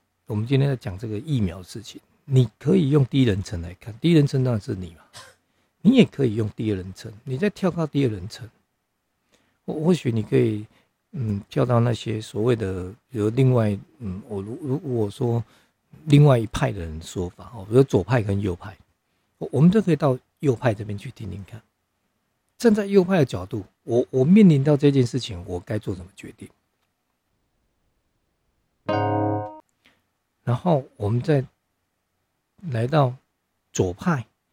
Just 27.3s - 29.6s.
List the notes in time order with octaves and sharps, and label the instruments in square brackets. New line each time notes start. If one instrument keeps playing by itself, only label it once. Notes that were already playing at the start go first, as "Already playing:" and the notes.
[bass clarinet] G#2 [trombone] C#3 [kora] D#4 [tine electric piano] C5 F#5